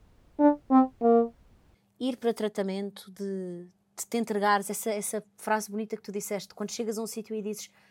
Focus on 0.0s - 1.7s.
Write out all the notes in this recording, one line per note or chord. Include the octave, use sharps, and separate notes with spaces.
D4
C4
A#3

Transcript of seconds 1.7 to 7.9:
ir para tratamento, de, de te entregares, essa, essa frase bonita que tu disseste, quando chegas a um sítio e dizes